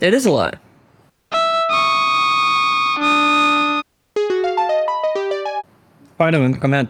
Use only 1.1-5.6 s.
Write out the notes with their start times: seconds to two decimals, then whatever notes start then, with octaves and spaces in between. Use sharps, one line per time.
1.32 E5
1.70 C#6 D#6
2.99 D4 D#6
4.16 G#4
4.30 F#4
4.44 F5
4.57 A5
4.69 D#5
4.88 B5
5.03 D#5
5.15 G4
5.31 D5
5.45 G#5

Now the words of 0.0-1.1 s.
It is a lot.